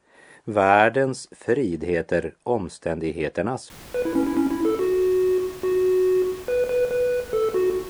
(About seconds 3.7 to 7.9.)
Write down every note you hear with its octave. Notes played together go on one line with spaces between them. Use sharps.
B4
E4
C#4
E4
C#4
E4
A4
F#4
F#4
B4
B4
B4
A4
F#4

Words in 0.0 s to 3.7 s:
Världens frid heter omständigheternas